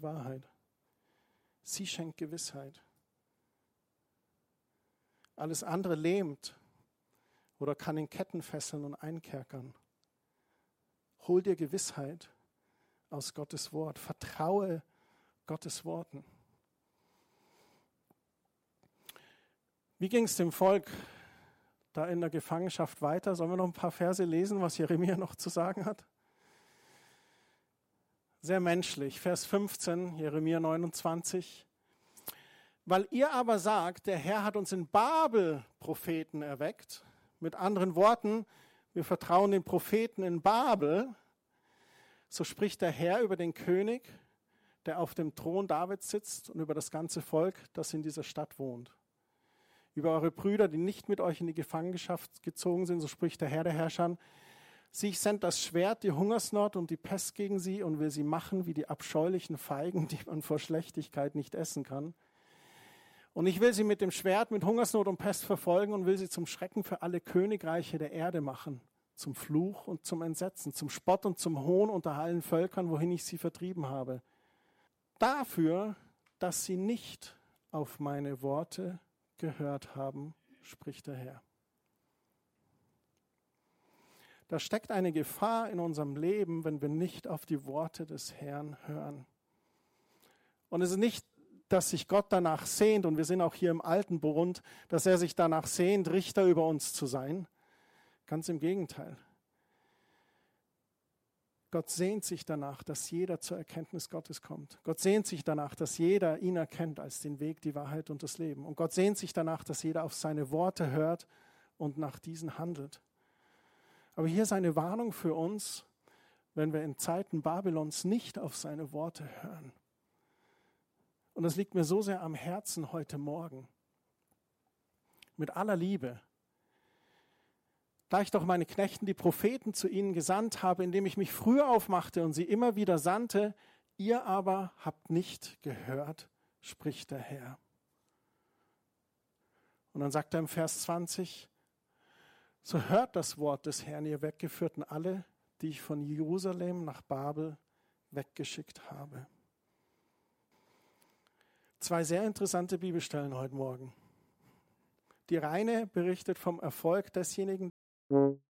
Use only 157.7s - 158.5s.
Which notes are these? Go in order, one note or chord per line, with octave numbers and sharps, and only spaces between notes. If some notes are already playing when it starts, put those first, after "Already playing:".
C#3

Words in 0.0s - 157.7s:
Wahrheit. Sie schenkt Gewissheit. Alles andere lähmt oder kann in Ketten fesseln und einkerkern. Hol dir Gewissheit aus Gottes Wort. Vertraue Gottes Worten. Wie ging es dem Volk da in der Gefangenschaft weiter? Sollen wir noch ein paar Verse lesen, was Jeremia noch zu sagen hat? Sehr menschlich. Vers 15, Jeremia 29. Weil ihr aber sagt, der Herr hat uns in Babel Propheten erweckt. Mit anderen Worten, wir vertrauen den Propheten in Babel. So spricht der Herr über den König, der auf dem Thron Davids sitzt und über das ganze Volk, das in dieser Stadt wohnt. Über eure Brüder, die nicht mit euch in die Gefangenschaft gezogen sind, so spricht der Herr der Herrscher. Sie sendet das Schwert, die Hungersnot und die Pest gegen sie und will sie machen wie die abscheulichen Feigen, die man vor Schlechtigkeit nicht essen kann. Und ich will sie mit dem Schwert, mit Hungersnot und Pest verfolgen und will sie zum Schrecken für alle Königreiche der Erde machen, zum Fluch und zum Entsetzen, zum Spott und zum Hohn unter allen Völkern, wohin ich sie vertrieben habe. Dafür, dass sie nicht auf meine Worte gehört haben, spricht der Herr. Da steckt eine Gefahr in unserem Leben, wenn wir nicht auf die Worte des Herrn hören. Und es ist nicht dass sich Gott danach sehnt, und wir sind auch hier im alten Bund, dass er sich danach sehnt, Richter über uns zu sein. Ganz im Gegenteil. Gott sehnt sich danach, dass jeder zur Erkenntnis Gottes kommt. Gott sehnt sich danach, dass jeder ihn erkennt als den Weg, die Wahrheit und das Leben. Und Gott sehnt sich danach, dass jeder auf seine Worte hört und nach diesen handelt. Aber hier ist eine Warnung für uns, wenn wir in Zeiten Babylons nicht auf seine Worte hören. Und das liegt mir so sehr am Herzen heute Morgen. Mit aller Liebe. Da ich doch meine Knechten, die Propheten, zu ihnen gesandt habe, indem ich mich früher aufmachte und sie immer wieder sandte, ihr aber habt nicht gehört, spricht der Herr. Und dann sagt er im Vers 20, so hört das Wort des Herrn, ihr Weggeführten alle, die ich von Jerusalem nach Babel weggeschickt habe. Zwei sehr interessante Bibelstellen heute Morgen. Die reine berichtet vom Erfolg desjenigen,